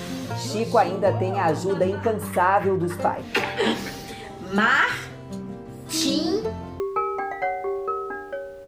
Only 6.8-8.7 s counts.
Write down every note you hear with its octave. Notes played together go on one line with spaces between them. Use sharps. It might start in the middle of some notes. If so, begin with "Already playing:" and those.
Already playing: G4
A#4 G#5
D4 G5
F5
C#5 F#5
G4
A#4
D4
C#5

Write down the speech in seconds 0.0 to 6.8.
Chico ainda tem a ajuda incansável dos pais. Martinha.